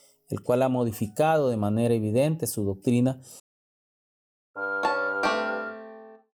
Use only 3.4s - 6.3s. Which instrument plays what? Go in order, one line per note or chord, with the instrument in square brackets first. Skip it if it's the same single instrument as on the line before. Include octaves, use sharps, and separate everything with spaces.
[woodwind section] G2 F6
[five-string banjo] C#4 A5
A3 C4 G4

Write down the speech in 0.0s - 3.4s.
el cual ha modificado de manera evidente su doctrina